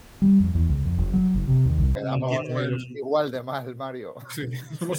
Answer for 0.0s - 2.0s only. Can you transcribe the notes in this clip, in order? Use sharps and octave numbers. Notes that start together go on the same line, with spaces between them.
G3
F2
E2
C#2
F2
F#1
F#3
F#1
C3
D#2
C2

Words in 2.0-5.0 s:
quedamos entiendo. igual de mal, Mario. Sí, somos